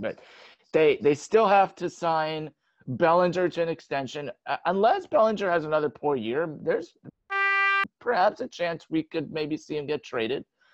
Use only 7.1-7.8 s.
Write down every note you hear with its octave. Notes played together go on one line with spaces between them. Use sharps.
G4